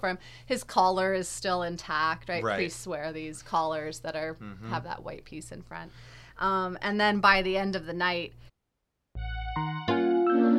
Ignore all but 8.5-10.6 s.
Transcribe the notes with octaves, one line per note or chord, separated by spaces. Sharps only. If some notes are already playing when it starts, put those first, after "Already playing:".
A1 F#5
D#3 A#5 C6
A#3 C#4 F4 G#5
A#3 C#4 D4 E6 G6